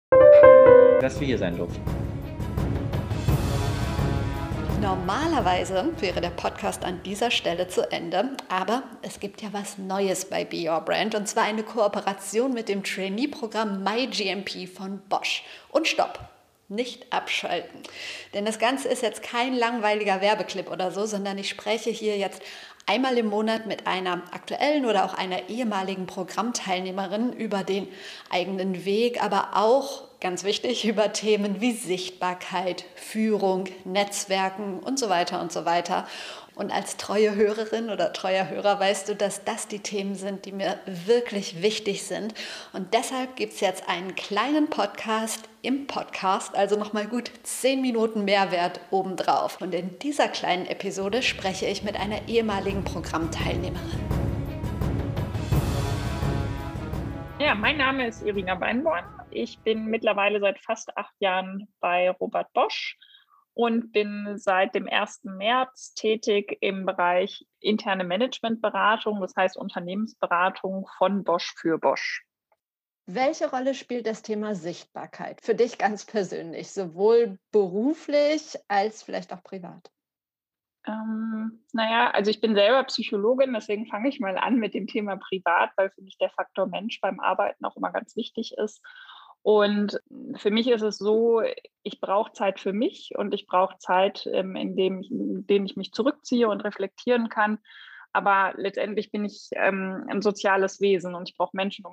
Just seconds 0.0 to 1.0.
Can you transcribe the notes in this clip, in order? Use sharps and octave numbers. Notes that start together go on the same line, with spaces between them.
C5
D5
C5
B4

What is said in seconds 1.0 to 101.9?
dass wir hier sein durften. Normalerweise wäre der Podcast an dieser Stelle zu Ende, aber es gibt ja was Neues bei Be Your Brand und zwar eine Kooperation mit dem Trainee-Programm MyGMP von Bosch. Und stopp! Nicht abschalten. Denn das Ganze ist jetzt kein langweiliger Werbeclip oder so, sondern ich spreche hier jetzt einmal im Monat mit einer aktuellen oder auch einer ehemaligen Programmteilnehmerin über den eigenen Weg, aber auch ganz wichtig, über Themen wie Sichtbarkeit, Führung, Netzwerken und so weiter und so weiter. Und als treue Hörerin oder treuer Hörer weißt du, dass das die Themen sind, die mir wirklich wichtig sind. Und deshalb gibt es jetzt einen kleinen Podcast im Podcast, also nochmal gut 10 Minuten Mehrwert obendrauf. Und in dieser kleinen Episode spreche ich mit einer ehemaligen Programmteilnehmerin. Ja, mein Name ist Irina Weinborn. Ich bin mittlerweile seit fast acht Jahren bei Robert Bosch und bin seit dem 1. März tätig im Bereich interne Managementberatung, das heißt Unternehmensberatung von Bosch für Bosch. Welche Rolle spielt das Thema Sichtbarkeit für dich ganz persönlich, sowohl beruflich als vielleicht auch privat? Ähm, naja, also ich bin selber Psychologin, deswegen fange ich mal an mit dem Thema privat, weil für mich der Faktor Mensch beim Arbeiten auch immer ganz wichtig ist. Und für mich ist es so, ich brauche Zeit für mich und ich brauche Zeit, ähm, in dem ich, in dem ich mich zurückziehe und reflektieren kann. Aber letztendlich bin ich ähm, ein soziales Wesen und ich brauche Menschen um